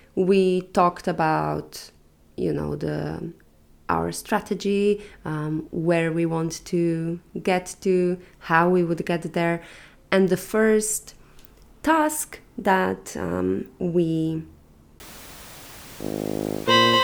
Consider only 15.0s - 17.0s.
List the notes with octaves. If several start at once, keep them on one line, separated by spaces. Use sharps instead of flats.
G#1
A#2 C5 B5